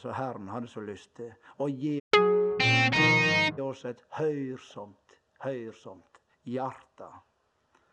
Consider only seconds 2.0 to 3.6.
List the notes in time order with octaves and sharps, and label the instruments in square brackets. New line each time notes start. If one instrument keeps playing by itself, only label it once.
[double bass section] F#3 [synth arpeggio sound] G#4
[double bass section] A#2 C#4 [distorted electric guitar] C4
[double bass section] B2 D#3 F3 [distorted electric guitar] D#4
[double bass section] G#2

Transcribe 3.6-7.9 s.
oss et høyrsomt, høyrsomt hjerte.